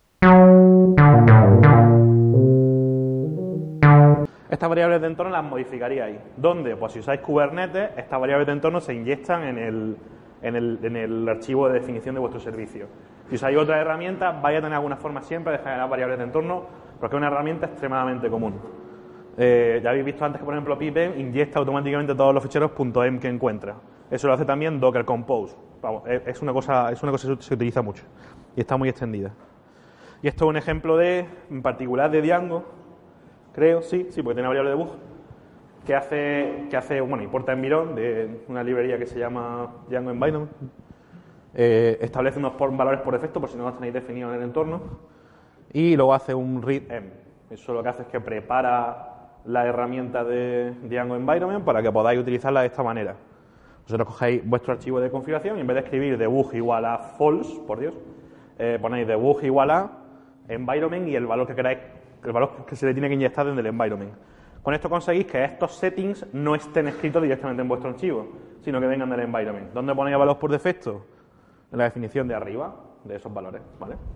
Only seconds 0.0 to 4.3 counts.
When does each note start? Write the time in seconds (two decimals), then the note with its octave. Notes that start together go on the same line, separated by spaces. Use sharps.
0.22 F#3
0.98 D3
1.13 A#2
1.27 A2
1.43 G2
1.53 A#2
1.63 D3
1.73 A#2
2.33 C3
3.23 D#3
3.37 F#3
3.53 D#3
3.83 D3